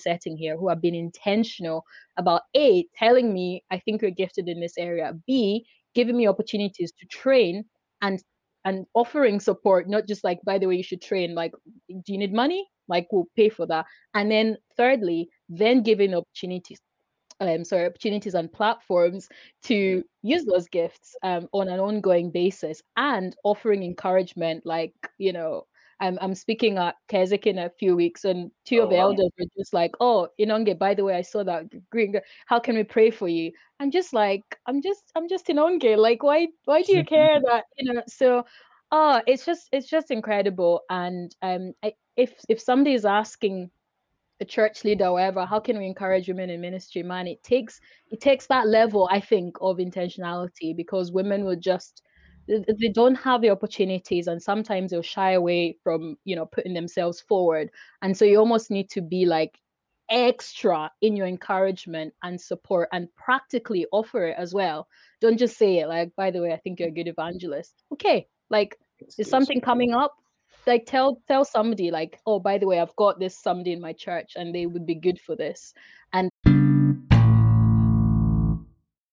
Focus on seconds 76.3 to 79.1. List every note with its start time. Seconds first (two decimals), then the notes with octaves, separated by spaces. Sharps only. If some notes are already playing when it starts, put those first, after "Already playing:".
76.46 C#3 G3 B3 D4
77.10 E1 A1 D2 A2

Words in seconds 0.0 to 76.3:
setting here who have been intentional about a telling me i think you're gifted in this area. B giving me opportunities to train and and offering support not just like by the way you should train. Like do you need money? Like we'll pay for that. And then thirdly then giving opportunities um, sorry, opportunities and platforms to use those gifts um, on an ongoing basis and offering encouragement. Like, you know, I'm, I'm speaking at Keswick in a few weeks, and two oh, of the wow. elders were just like, Oh, Inonge, by the way, I saw that green. How can we pray for you? I'm just like, I'm just, I'm just Inonge. Like, why, why do you care that, you know? So, oh, it's just, it's just incredible. And um, I, if if somebody is asking a church leader or whatever how can we encourage women in ministry? Man it takes it takes that level i think of intentionality because women will just they don't have the opportunities and sometimes they'll shy away from you know putting themselves forward. And so you almost need to be like extra in your encouragement and support and practically offer it as well. Don't just say it like by the way i think you're a good evangelist. Okay like is something coming up like tell tell somebody like oh by the way i've got this somebody in my church and they would be good for this. And